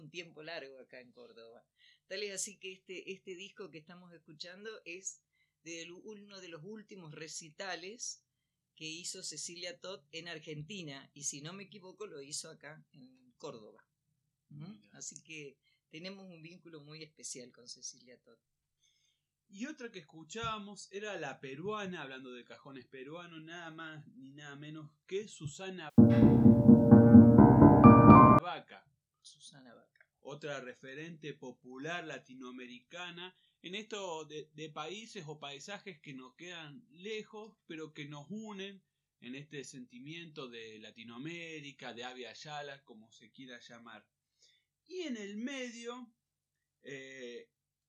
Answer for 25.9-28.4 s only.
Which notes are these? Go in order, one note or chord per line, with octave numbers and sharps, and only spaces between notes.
A#2
C2
A#2
A#2
A#2
A#2
C2
C2
A#2 D6
C2 D6
C6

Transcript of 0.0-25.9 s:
un tiempo largo acá en Córdoba. Tal es así que este, este disco que estamos escuchando es de uno de los últimos recitales que hizo Cecilia Todd en Argentina. Y si no me equivoco, lo hizo acá en Córdoba. ¿Mm? Así que tenemos un vínculo muy especial con Cecilia Todd. Y otra que escuchábamos era la peruana, hablando de cajones peruanos, nada más ni nada menos que Susana